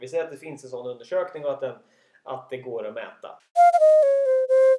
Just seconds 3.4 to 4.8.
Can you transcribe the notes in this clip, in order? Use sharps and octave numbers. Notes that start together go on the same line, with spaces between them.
F5
F5
D#5
C#5
C5
C5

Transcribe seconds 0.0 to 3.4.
Vi säger att det finns en sån undersökning och att, den, att det går att mäta.